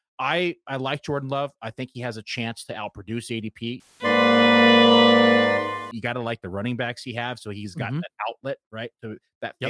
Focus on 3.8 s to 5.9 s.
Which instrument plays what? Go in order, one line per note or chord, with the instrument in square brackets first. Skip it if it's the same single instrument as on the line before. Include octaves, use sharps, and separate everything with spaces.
[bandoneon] G#2 D5 C6 [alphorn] A#3 [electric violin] B4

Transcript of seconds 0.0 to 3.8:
I I like Jordan Love. I think he has a chance to outproduce ADP.